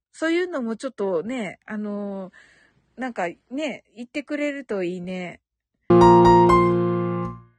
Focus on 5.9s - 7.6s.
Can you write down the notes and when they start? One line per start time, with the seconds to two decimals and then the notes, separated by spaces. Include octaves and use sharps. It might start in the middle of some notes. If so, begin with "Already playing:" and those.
Already playing: A#2 F3
6.01 A#5
6.25 A#5
6.49 C6